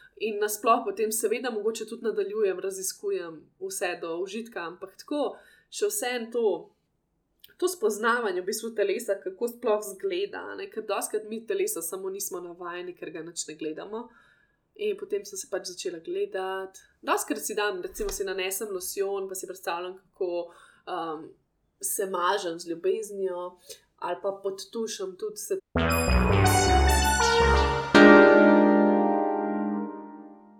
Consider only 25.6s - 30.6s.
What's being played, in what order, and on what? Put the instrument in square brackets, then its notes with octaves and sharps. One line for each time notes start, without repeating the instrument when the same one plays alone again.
[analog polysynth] E2
D#7
B1
G2
F#5
C#2
A5
F#6
A#4
C#2
D4
[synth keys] G#3 D4 D#4 F4 G4 A#4